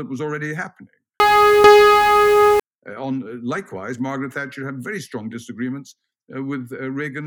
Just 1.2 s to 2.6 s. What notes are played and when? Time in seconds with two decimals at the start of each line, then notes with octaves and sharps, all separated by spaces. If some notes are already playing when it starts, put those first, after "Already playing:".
Already playing: G#4
1.64 G#4